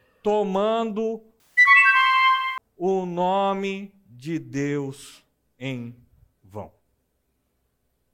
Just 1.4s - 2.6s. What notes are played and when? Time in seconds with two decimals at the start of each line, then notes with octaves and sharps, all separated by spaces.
1.58 B6
1.67 C#6
1.76 E7
1.85 G6
1.94 C6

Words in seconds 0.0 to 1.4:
tomando